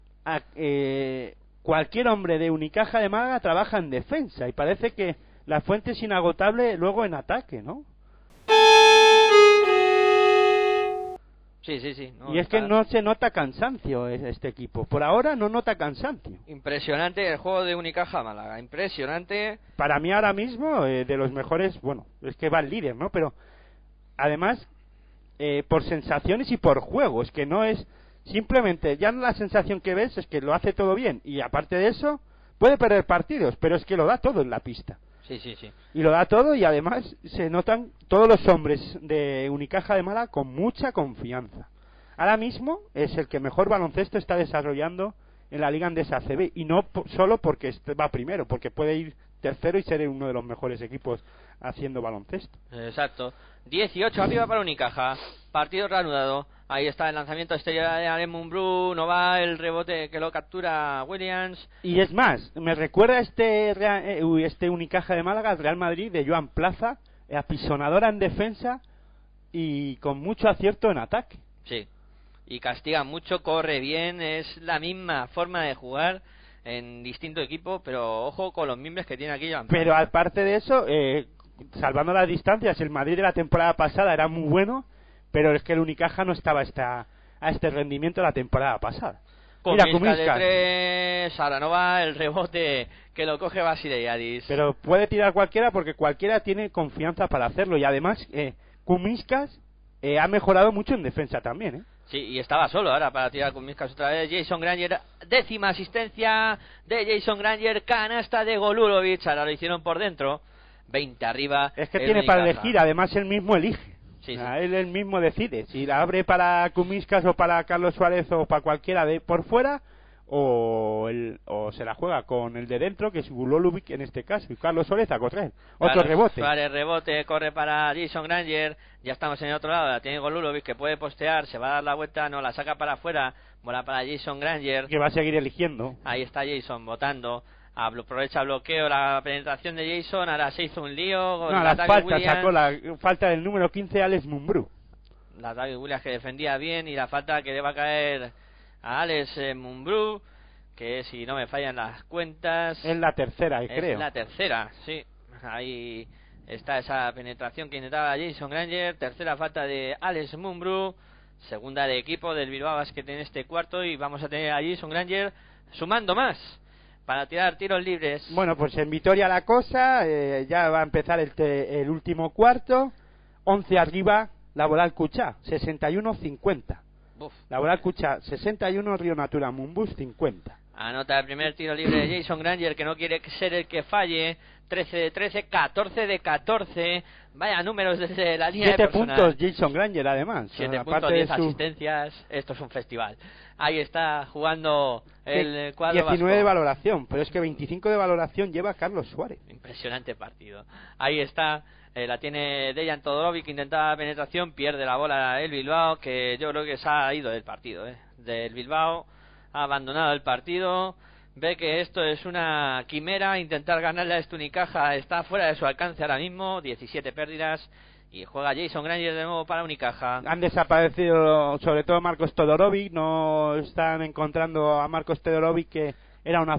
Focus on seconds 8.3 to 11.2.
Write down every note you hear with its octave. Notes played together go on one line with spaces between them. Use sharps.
A4 G#5
G#4
F#4 G#4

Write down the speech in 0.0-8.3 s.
a- eh, cualquier hombre de Unicaja de Málaga trabaja en defensa y parece que la fuente es inagotable luego en ataque, ¿no?